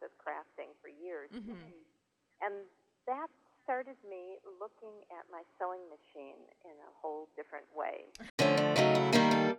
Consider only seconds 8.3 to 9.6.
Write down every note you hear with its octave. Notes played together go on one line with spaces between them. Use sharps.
D3 F3 A3 C#4
D4
C#3 F#3 A3 D#4
E4
D#3 G3 A#3 E4
A4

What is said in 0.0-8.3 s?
of crafting for years. Mm-hmm. And that started me looking at my sewing machine in a whole different way.